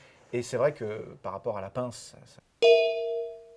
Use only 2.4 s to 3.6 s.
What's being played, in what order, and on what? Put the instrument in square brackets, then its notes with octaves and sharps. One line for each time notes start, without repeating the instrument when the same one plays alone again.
[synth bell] A#4 E5